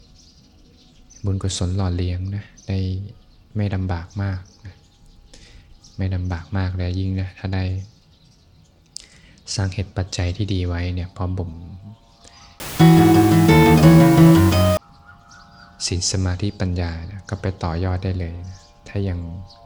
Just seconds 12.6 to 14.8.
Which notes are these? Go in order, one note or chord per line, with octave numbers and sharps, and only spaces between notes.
E3 F#4
G#2
G#2
E3
D#2 A4
D#2
D#5
E3 C#5
C#3
E3
F#2
F#2 D#5